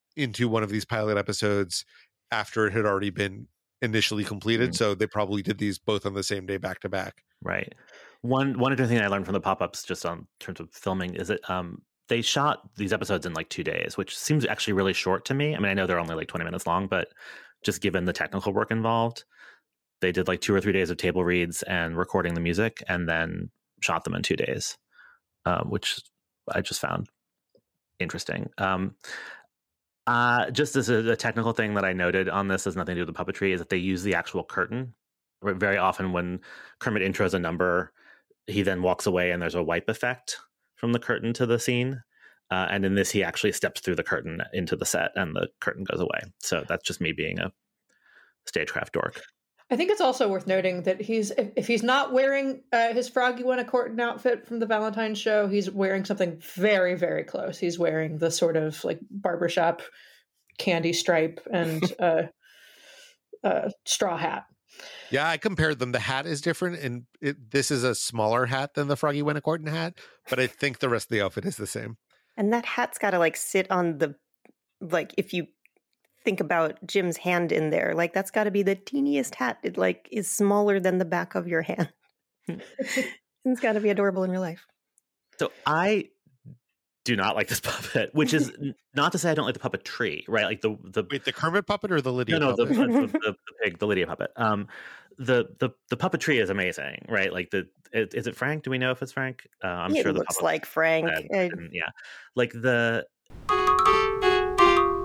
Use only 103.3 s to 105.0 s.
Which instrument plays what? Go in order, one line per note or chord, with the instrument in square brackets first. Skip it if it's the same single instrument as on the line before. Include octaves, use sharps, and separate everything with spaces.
[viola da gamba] F#4 G#4 [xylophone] C#6 D#6
[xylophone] C#6 D#6
E6
[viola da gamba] G4 A4 [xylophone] C#6 D#6
[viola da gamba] F#4 G#4
[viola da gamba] F4 G4 [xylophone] C6 D6
[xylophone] C#6 D#6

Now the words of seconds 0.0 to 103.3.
into one of these pilot episodes after it had already been initially completed. Mhm. So they probably did these both on the same day, back to back. Right. One one interesting thing I learned from the pop ups, just on terms of filming, is that um, they shot these episodes in like two days, which seems actually really short to me. I mean, I know they're only like twenty minutes long, but just given the technical work involved, they did like two or three days of table reads and recording the music, and then shot them in two days, um, which I just found interesting. Um, uh, just as a, a technical thing that I noted on this has nothing to do with the puppetry is that they use the actual curtain. Very often, when Kermit intros a number, he then walks away and there's a wipe effect from the curtain to the scene. Uh, and in this, he actually steps through the curtain into the set, and the curtain goes away. So that's just me being a stagecraft dork. I think it's also worth noting that he's if, if he's not wearing uh, his Froggy Went a-Courtin' outfit from the Valentine's show, he's wearing something very very close. He's wearing the sort of like barbershop candy stripe and uh, uh, straw hat. Yeah, I compared them. The hat is different, and it, this is a smaller hat than the Froggy Went a-Courtin' hat, but I think the rest of the outfit is the same. And that hat's got to like sit on the like if you think about Jim's hand in there, like that's got to be the teeniest hat. It like is smaller than the back of your hand. it's got to be adorable in real life. So I do not like this puppet, which is not to say I don't like the puppetry, right? Like the the Wait, the Kermit puppet or the Lydia? no, no, the, puppet? the, the, the pig, the Lydia puppet. Um, the the the puppetry is amazing, right? Like the is, is it Frank? Do we know if it's Frank? Uh, I'm it sure the looks like Frank. uh, and, yeah, like the